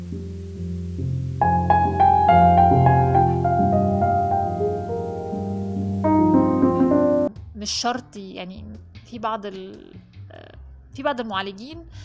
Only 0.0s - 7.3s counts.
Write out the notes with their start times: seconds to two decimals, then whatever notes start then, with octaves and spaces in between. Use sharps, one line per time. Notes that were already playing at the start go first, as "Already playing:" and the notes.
Already playing: F2
0.12 G3
0.55 F2
0.98 C3
1.41 F2 G#5
1.70 G#5
1.85 G3
2.00 G5
2.29 F2 F5
2.58 G5
2.71 C3
2.86 G#5
3.15 F3 G5
3.44 F5
3.59 G2
3.73 D#5
4.02 G2 F5
4.31 G5
4.45 F3
4.60 G#4
4.89 F3 A#4
5.32 G2
5.75 G2
6.04 D#4
6.19 F3
6.34 C4
6.62 F3 C4
6.80 C4
6.91 D4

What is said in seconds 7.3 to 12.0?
مش شرط يعني في بعض ال في بعض المعالجين